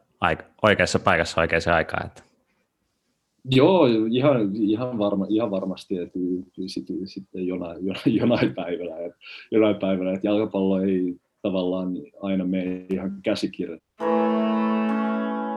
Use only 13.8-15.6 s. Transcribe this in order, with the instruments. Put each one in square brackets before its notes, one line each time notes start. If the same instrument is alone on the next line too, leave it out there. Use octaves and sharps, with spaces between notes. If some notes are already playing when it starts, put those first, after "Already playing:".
[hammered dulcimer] E3 A#4 C#5 [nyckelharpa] A3
[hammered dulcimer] C#4